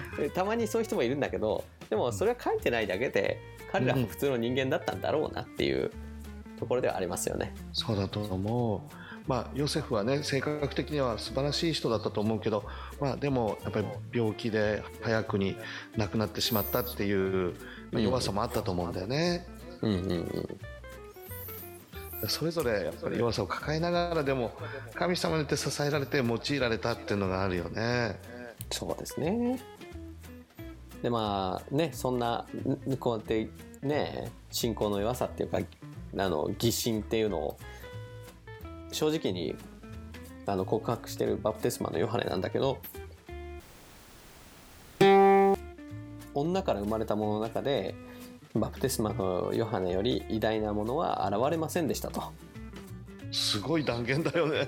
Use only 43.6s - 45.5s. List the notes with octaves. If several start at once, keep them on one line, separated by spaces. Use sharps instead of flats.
G3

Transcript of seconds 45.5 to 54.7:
女から生まれたものの中でバプテスマのヨハネより偉大なものは現れませんでしたと。すごい断言だよね。